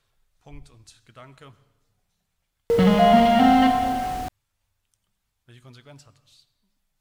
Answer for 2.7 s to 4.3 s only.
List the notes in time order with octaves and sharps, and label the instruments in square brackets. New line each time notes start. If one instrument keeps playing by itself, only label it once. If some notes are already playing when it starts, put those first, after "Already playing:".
Already playing: [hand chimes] A#4
[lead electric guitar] F#3
G#3
[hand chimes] F5
[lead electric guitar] A#3
[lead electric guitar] C4 [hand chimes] F#5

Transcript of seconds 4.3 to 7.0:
Welche Konsequenz hat das?